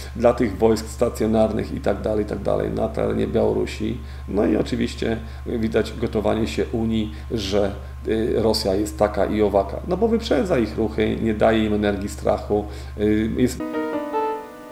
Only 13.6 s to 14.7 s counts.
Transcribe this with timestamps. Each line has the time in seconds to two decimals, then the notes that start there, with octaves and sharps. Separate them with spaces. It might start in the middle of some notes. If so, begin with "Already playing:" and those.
Already playing: B3 D#4
13.74 D#4 A#4
13.93 D4
14.13 A4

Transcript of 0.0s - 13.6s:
dla tych wojsk stacjonarnych i tak dalej, i tak na terenie Białorusi. No i oczywiście widać gotowanie się Unii, że y, Rosja jest taka i owaka. No bo wyprzedza ich ruchy, nie daje im energii strachu, y, jest